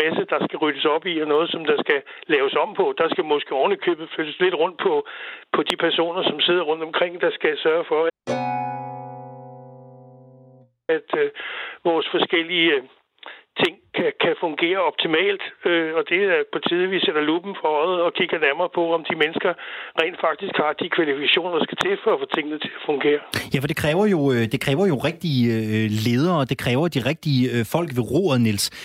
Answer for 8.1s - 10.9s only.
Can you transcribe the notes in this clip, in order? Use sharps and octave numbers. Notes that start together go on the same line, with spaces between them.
C3 B3 C#5 F#5 G#5